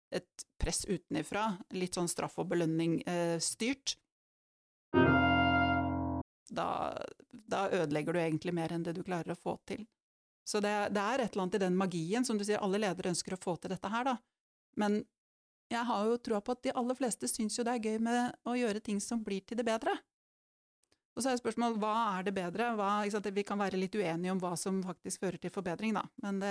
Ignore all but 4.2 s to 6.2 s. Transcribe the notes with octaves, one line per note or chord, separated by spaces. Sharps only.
C3 F3 D#4
F1 F5